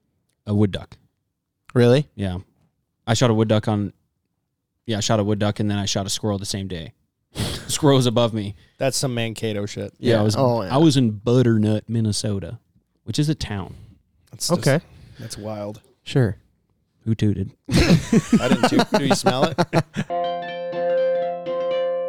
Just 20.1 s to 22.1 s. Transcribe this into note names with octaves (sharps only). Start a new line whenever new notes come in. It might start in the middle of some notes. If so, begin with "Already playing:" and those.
Already playing: F3 C4 F5
G5
A5
G5
F3 C4 A5
F5
G5
F5
E5
F3 C4 C5
C5
D5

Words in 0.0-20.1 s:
A wood duck. Really? Yeah, I shot a wood duck on. Yeah, I shot a wood duck, and then I shot a squirrel the same day. Squirrel was above me. That's some Mankato shit. Yeah, I was. Oh, yeah. I was in Butternut, Minnesota, which is a town. That's just- Okay. that's wild. Sure. Who tooted? I didn't. toot. do you smell it?